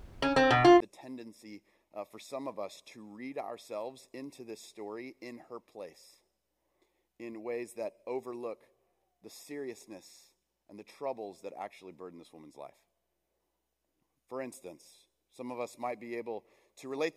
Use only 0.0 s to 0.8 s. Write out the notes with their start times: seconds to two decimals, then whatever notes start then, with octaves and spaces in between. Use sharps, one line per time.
0.22 C#4
0.36 C4
0.51 B2
0.64 F4